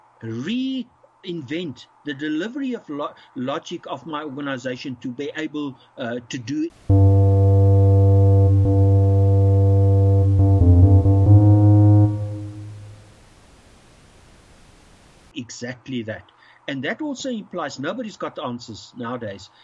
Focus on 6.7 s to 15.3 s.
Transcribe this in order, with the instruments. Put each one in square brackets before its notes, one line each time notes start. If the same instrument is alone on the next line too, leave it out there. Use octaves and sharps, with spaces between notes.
[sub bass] G2
G2
G2
F2
G2
G2
G#2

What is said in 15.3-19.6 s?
exactly that and that also implies nobody's got answers nowadays.